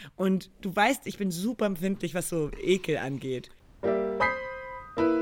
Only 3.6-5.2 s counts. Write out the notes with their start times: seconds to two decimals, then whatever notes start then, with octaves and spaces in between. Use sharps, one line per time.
3.83 G3 A#3 G4 D5 E5
4.20 C5 B5 D#6 G6 B6 C7
4.97 A#3 E4 B4